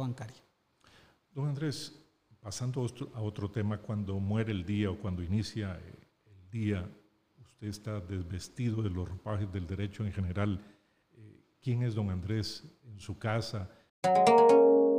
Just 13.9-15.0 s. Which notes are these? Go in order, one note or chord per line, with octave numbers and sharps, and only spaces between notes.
F#3
G#3
A#3
G#3
C#4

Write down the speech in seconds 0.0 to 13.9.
bancaria. Don Andrés, Pasando a otro tema, cuando muere el día o cuando inicia eh, el día, usted está desvestido de los ropajes del derecho en general. Eh, ¿Quién es don Andrés en su casa?